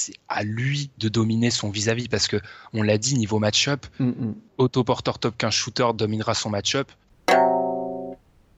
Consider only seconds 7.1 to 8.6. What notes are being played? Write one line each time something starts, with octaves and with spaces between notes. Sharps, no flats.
C3 F#3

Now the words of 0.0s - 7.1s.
à, lui de dominer son vis-à-vis parce que on l'a dit, niveau match-up, mm, mm. Otto Porter top 15 shooter dominera son match-up.